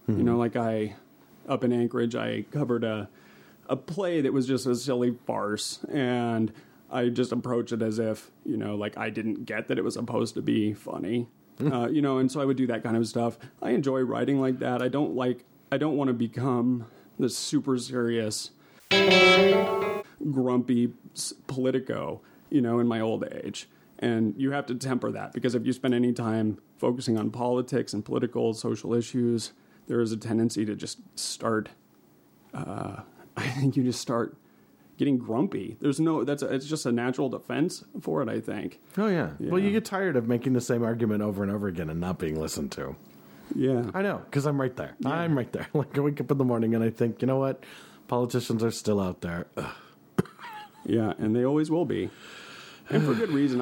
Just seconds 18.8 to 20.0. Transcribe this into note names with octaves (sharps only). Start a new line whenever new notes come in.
G3 E4
F#3 E4
F#3
G3
A3
A3
G#3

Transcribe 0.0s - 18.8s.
Mm-hmm. You know, like I up in Anchorage, I covered a a play that was just a silly farce and. I just approach it as if, you know, like I didn't get that it was supposed to be funny. uh, you know, and so I would do that kind of stuff. I enjoy writing like that. I don't like I don't want to become this super serious,